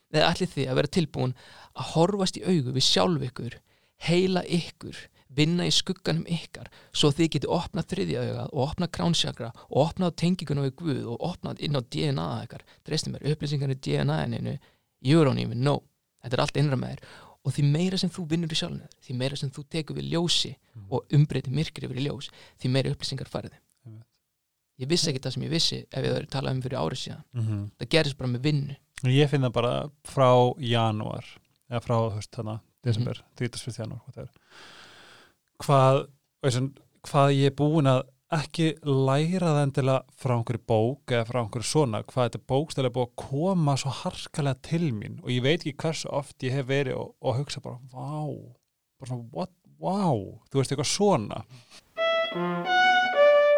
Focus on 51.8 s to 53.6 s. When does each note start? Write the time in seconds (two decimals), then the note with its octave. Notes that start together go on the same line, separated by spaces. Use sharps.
51.98 E5
52.35 F3
52.67 F#5
53.16 D5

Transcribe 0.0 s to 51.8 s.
eða ætli þið að vera tilbúin að horfast í augu við sjálf ykkur heila ykkur vinna í skugganum ykkar svo þið getið opnað þriðja augað og opnað kránsjakra og opnað tenginguna við Guð og opnað inn á DNA ykkar. Dreistum mér, upplýsingar í DNA-inu even know, þetta er allt innra með þér og því meira sem þú vinnur í sjálfinu því meira sem þú tekur við ljósi og umbreytir myrkri yfir í ljós því meira upplýsingar færði Einmitt. ég vissi ekki það sem ég vissi ef ég verið talað um fyrir árið síðan Mhm. það gerist bara með vinnu Ég finn það bara frá janúar, eða frá, þú veist, þarna, desember, Mhm. 31. janúar, hvað hvað ég er búin að ekki læra það endilega frá einhverju bók eða frá einhverju svona, hvað þetta bókstæðlega búið að koma svo harkalega til mín og ég veit ekki hversu oft ég hef verið og, og hugsa bara, vá, bara svona, what, wow, þú veist, eitthvað svona.